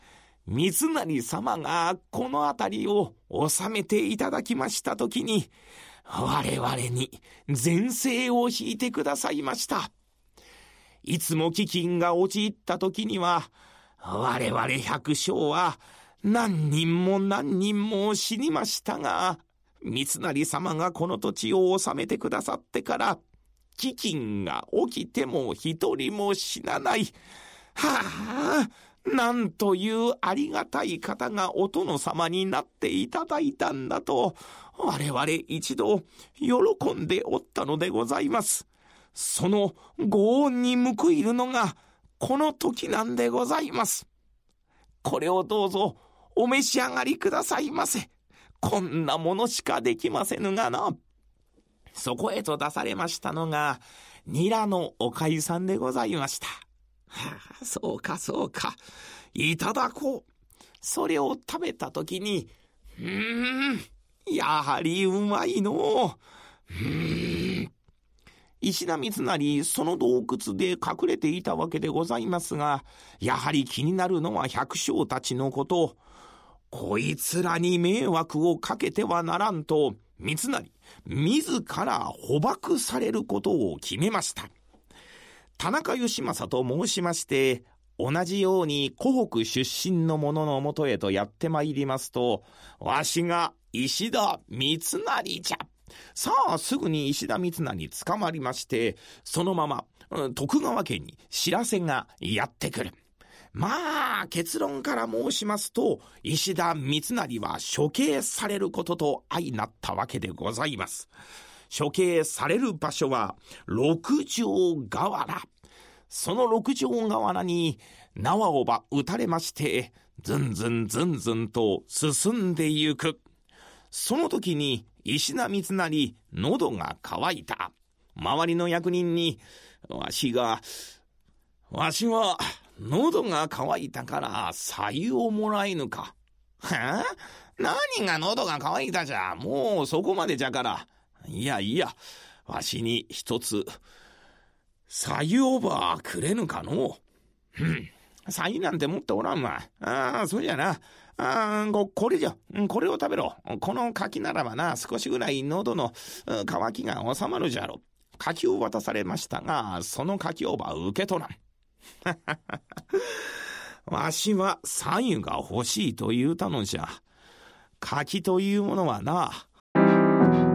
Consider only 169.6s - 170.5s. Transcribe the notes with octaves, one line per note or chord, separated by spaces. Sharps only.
E3 G3 C4 D#4 G4
E2 B2 F#3 B3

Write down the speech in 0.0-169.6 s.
三成様がこの辺りを収めていただきましたときに、我々に前世を引いてくださいました。いつも飢饉が陥った時には、我々百姓は何人も何人も死にましたが、三成様がこの土地を治めてくださってから、飢饉が起きても一人も死なない。はあ、なんというありがたい方がお殿様になっていただいたんだと、我々一度喜んでおったのでございます。そのご恩に報いるのがこの時なんでございます。これをどうぞお召し上がりくださいませ。こんなものしかできませぬがな。そこへと出されましたのが、ニラのおかゆさんでございました。はあ、そうか、そうか。いただこう。それを食べたときに、うーん、やはりうまいのう。ーん。石田三成、その洞窟で隠れていたわけでございますが、やはり気になるのは百姓たちのこと。こいつらに迷惑をかけてはならんと、三成、自ら捕獲されることを決めました。田中義正と申しまして、同じように湖北出身の者のもとへとやって参りますと、わしが石田三成じゃ。さあ、すぐに石田三成に捕まりまして、そのまま、徳川家に知らせがやってくる。まあ、結論から申しますと、石田三成は処刑されることと相なったわけでございます。処刑される場所は、六条河原。その六条河原に縄をば打たれまして、ずんずんずんずんと進んでゆく。その時に石田三成、喉が渇いた。周りの役人に、わしが、わしは、喉が渇いたから、左右をもらえぬか。はあ？何が喉が渇いたじゃ？もうそこまでじゃから。いやいや、わしに一つ、左右オーバーくれぬかのふん。左右なんて持っておらんわ。ああ、そうじゃな。ああ、こ、これじゃ。これを食べろ。この柿ならばな、少しぐらい喉の渇きが収まるじゃろ。柿を渡されましたが、その柿をば受け取らん。わしは左右が欲しいと言うたのじゃ。柿というものはな、